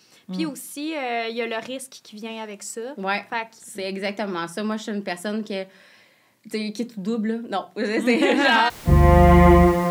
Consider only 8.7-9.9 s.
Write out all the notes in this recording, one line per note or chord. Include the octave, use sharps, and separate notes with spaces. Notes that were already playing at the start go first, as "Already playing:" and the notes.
G1 D2 F3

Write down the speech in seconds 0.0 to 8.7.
Puis aussi, euh, il y a le risque qui vient avec ça. Ouais, Fait que c'est exactement ça. Moi, je suis une personne qui tu sais, qui est tout double, là. Non, c'est genre, c'est